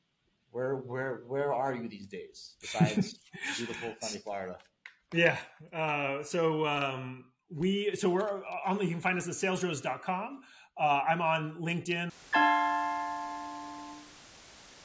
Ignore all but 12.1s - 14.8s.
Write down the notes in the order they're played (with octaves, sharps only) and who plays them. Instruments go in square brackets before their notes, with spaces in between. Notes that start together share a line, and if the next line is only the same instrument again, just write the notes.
[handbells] D4 F5 A5 C6 G#6 A6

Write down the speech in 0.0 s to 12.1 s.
Where where where are you these days besides beautiful sunny Florida? Yeah. Uh, so um, we so we're on. You can find us at salesroads.com. Uh, I'm on LinkedIn.